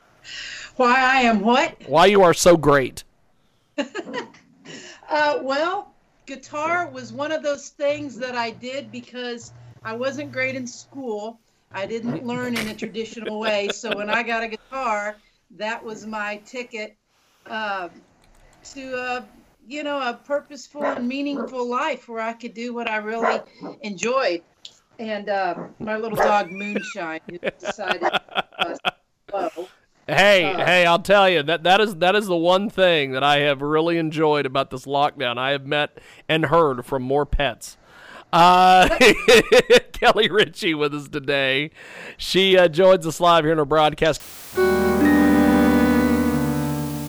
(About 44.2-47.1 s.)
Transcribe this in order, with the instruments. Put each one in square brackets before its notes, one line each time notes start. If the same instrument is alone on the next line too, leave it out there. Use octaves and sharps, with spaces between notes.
[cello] D#2 [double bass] G3 G#3 [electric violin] F#4
[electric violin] B3 [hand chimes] D4 A#6
[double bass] D3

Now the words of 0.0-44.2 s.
Why I am what? Why you are so great. Uh, well, guitar was one of those things that I did because I wasn't great in school. I didn't learn in a traditional way. So when I got a guitar, that was my ticket uh, to a you know a purposeful and meaningful life where I could do what I really enjoyed. And uh, my little dog Moonshine decided uh. Hey, Uh, hey, I'll tell you that that is that is the one thing that I have really enjoyed about this lockdown. I have met and heard from more pets. Uh, Kelly Ritchie with us today. She uh, joins us live here in our broadcast.